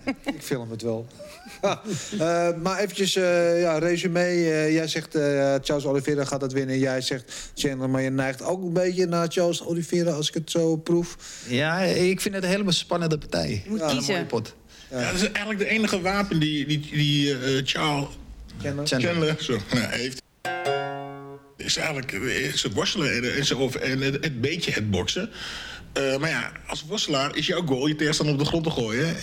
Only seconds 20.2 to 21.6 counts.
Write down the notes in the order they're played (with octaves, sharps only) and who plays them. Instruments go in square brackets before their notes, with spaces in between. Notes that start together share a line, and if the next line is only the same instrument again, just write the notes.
[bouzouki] F3 [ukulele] F#5
[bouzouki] C#3 F5 [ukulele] G#4 C#5 F#5